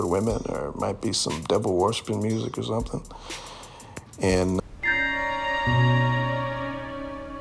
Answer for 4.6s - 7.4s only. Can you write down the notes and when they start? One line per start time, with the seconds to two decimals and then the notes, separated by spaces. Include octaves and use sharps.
4.83 C#4 D#4 D5 A#5 G6 A6 C7
5.67 B2